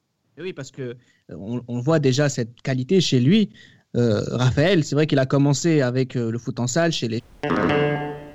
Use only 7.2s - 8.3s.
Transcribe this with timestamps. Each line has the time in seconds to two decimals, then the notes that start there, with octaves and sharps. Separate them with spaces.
7.43 D3
7.50 E2
7.56 G#2
7.63 F2
7.69 D3